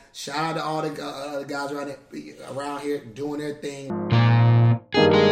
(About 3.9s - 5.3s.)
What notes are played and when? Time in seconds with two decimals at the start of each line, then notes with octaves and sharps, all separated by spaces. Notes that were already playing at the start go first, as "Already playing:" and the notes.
Already playing: G#1 G#2 F3
4.12 A#2 A#3
4.94 G2 D#3 A#3 D#4 G4 G#4
5.14 G#3 G#4